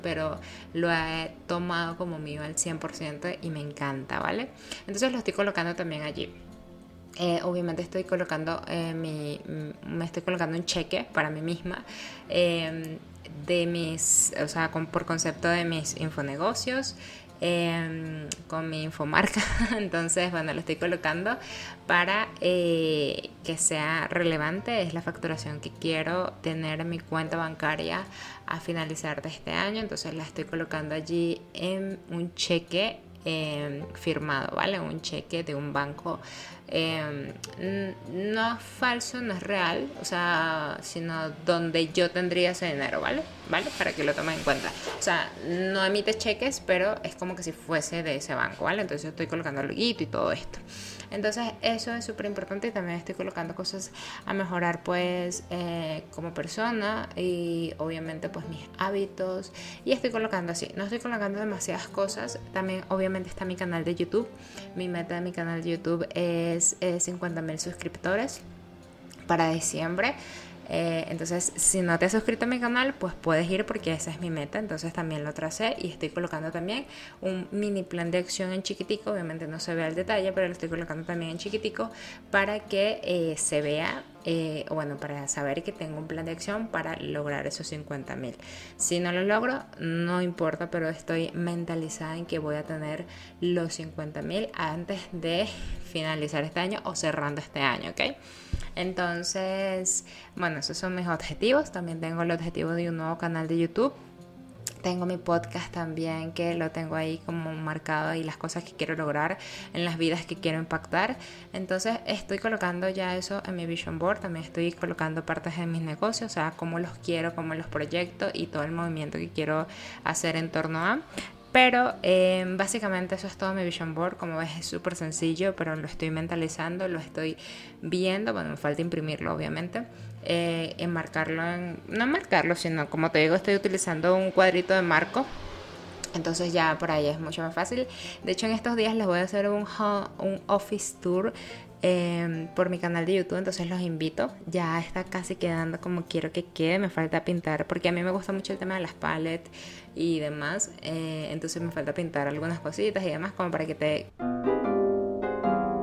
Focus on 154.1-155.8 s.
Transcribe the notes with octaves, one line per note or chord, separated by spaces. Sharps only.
B2 F4
C4 D#4 G4 G#4 B4
G#2 F4 D5
F#4 G#4 C5
E2 G3 G#4 F5 F6